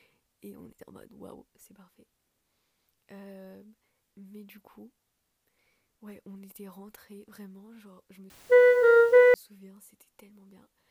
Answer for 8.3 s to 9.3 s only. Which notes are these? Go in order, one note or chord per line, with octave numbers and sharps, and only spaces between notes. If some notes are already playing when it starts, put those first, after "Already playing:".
B4
A#4
B4